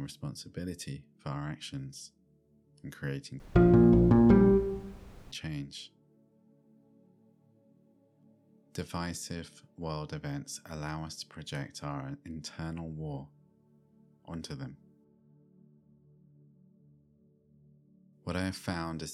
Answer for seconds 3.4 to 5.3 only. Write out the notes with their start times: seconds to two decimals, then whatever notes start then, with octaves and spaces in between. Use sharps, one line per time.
3.56 A#1 F3
3.74 A#2
3.93 A#1
4.11 A#2
4.29 A#1 G3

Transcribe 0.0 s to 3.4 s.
responsibility for our actions, and creating